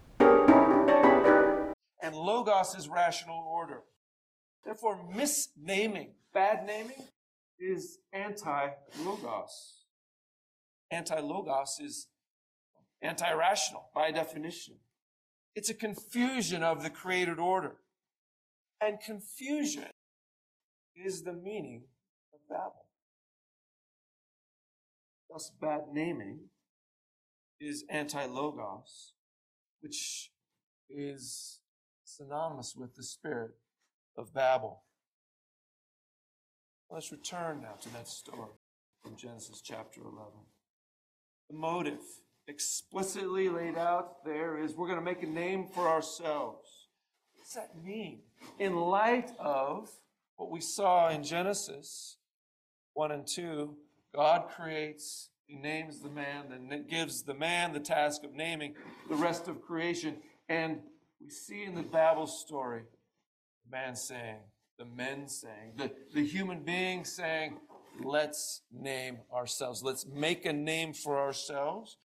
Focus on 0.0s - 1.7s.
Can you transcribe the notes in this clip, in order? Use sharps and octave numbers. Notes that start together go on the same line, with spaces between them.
B3 D4 G4 G#4 A#4 C#5
C4 C#4 D#4 E4
D4 G4
C#5 D5 A5
B3 C#4 E4 G4 G#4 B5
D#4 G4 B4 D5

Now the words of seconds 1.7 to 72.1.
And Logos is rational order. Therefore, misnaming, bad naming, is anti-Logos. Anti-Logos is anti-rational by definition. It's a confusion of the created order. And confusion is the meaning of Babel. Thus, bad naming is anti-logos, which is synonymous with the spirit of Babel. Let's return now to that story from Genesis chapter 11. The motive explicitly laid out there is we're going to make a name for ourselves. What does that mean? In light of what we saw in Genesis 1 and 2, God creates, He names the man, and gives the man the task of naming the rest of creation. And we see in the Babel story the man saying, the men saying, the, the human being saying, let's name ourselves. Let's make a name for ourselves,